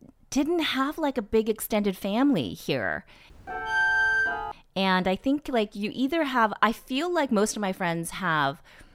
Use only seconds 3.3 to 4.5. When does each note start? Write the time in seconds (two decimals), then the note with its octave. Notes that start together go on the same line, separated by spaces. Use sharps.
3.47 A4 F#5 G5
3.65 G6
4.25 G#4 F5 B5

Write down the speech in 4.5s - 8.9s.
And I think like you either have, I feel like most of my friends have